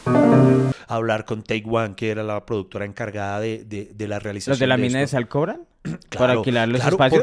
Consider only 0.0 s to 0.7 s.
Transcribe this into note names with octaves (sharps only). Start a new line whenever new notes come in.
B2
D4
A#3
C3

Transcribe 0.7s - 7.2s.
hablar con Take One, que era la productora encargada de, de- de la realización. ¿Los de la mina de esto. sal cobran? ¿Para alquilar los claro, espacios?